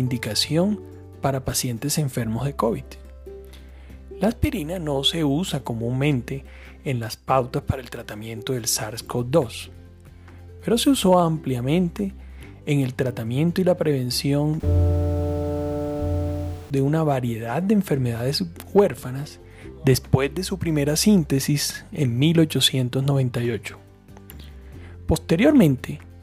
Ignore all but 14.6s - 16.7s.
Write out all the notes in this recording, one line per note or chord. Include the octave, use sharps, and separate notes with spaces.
F2 D3 E3
F2 B3